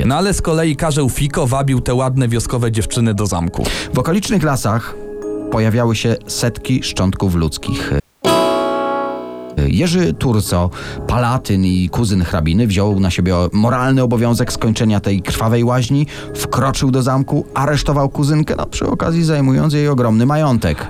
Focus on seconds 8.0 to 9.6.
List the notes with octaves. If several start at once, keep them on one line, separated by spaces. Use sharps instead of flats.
B1 C#4 E4 D#6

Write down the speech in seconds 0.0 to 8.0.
No ale z kolei Karzeł Fiko wabił te ładne wioskowe dziewczyny do zamku. W okolicznych lasach pojawiały się setki szczątków ludzkich.